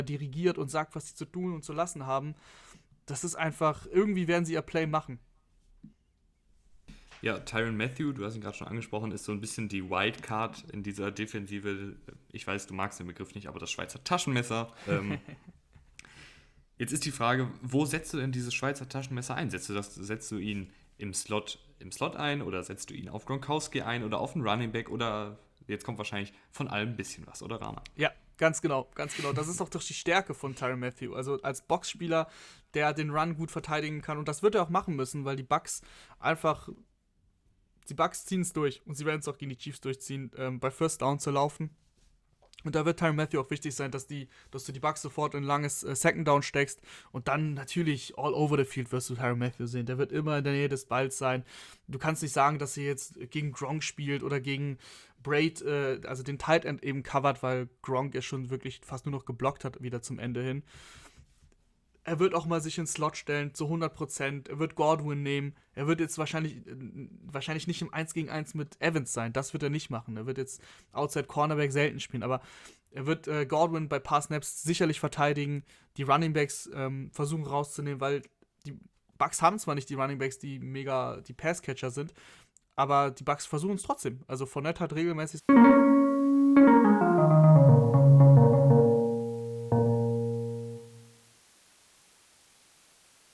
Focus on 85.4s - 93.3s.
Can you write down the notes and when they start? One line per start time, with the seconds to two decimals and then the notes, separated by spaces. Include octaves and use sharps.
85.49 C#4
85.56 A#3
85.64 C#4
86.57 C#4
86.67 A#3
86.85 G#3
87.01 F3
87.18 D#3
87.31 D#3
87.44 D#3
87.56 C#3
87.69 A#2
87.94 C#3
88.20 C#3
88.37 A#2
88.53 C#3
88.70 A#2
89.72 A#2